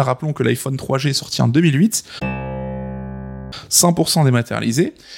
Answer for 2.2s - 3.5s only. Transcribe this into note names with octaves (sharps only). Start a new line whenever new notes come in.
C2 E7